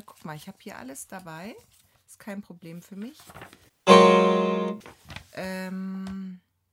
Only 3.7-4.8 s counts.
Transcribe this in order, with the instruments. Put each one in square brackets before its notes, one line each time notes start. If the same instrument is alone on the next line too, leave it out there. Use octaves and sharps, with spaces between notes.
[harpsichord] F#3 G#3 F4 A#4 G5 C#6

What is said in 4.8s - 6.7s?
Ähm,